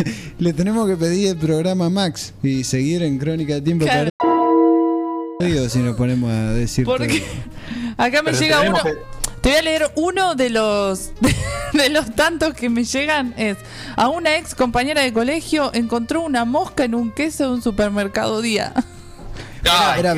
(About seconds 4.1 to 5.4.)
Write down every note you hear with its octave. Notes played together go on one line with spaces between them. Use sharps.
E4 A#4 F5 B5